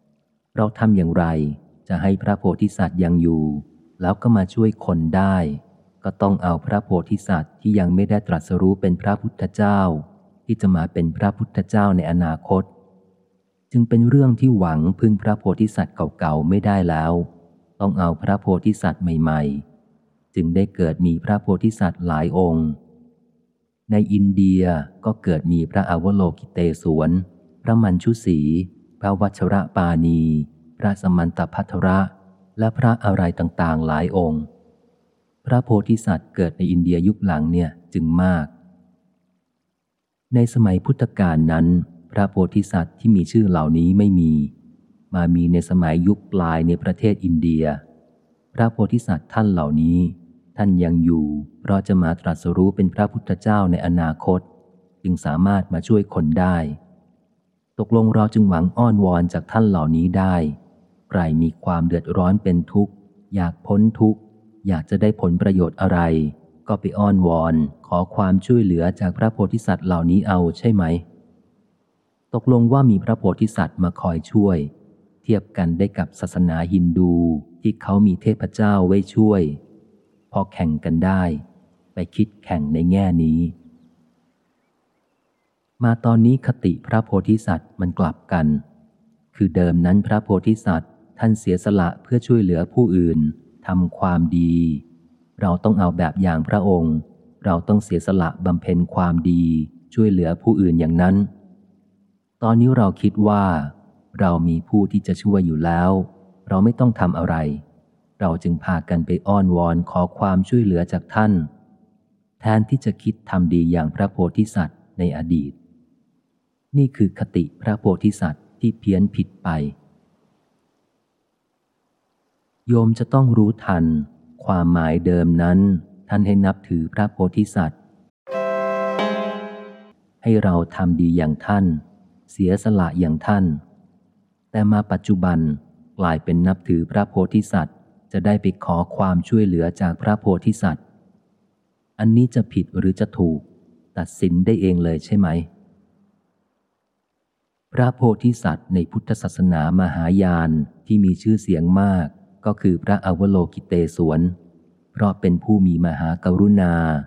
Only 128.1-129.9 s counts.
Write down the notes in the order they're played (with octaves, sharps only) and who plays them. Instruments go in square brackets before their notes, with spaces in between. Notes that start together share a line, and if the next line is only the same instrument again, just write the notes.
[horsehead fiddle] G3 E5 [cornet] C5
[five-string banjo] G#3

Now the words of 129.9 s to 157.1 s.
ให้เราทำดีอย่างท่านเสียสละอย่างท่านแต่มาปัจจุบันกลายเป็นนับถือพระโพธิสัตว์จะได้ไปขอความช่วยเหลือจากพระโพธิสัตว์อันนี้จะผิดหรือจะถูกตัดสินได้เองเลยใช่ไหมพระโพธิสัตว์ในพุทธศาสนามหายานที่มีชื่อเสียงมากก็คือพระอวโลกิเตศวนเพราะเป็นผู้มีมหากรุณา